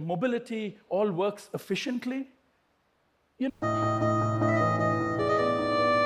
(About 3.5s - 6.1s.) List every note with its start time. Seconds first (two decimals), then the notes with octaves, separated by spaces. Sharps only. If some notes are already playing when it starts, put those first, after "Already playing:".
3.62 A2 D#5
3.82 A2
4.01 A2 D#5
4.21 A2
4.41 A2 D#5
4.48 E5
4.56 E3 D#5
4.79 E3 D#5
5.00 A2
5.18 G#4 D5
5.28 D#5
5.38 B3 D5
5.58 D#4
5.78 B3